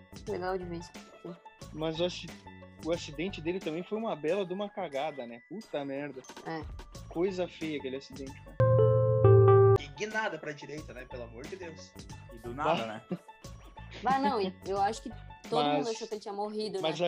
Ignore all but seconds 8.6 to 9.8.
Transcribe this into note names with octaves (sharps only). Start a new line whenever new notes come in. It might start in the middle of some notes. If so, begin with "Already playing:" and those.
Already playing: A#2 C5
A4
A2 G4
G4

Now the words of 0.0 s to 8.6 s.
legal de ver isso. Mas o, aci- o acidente dele também foi uma bela de uma cagada, né? Puta merda. É. Coisa feia aquele acidente, cara.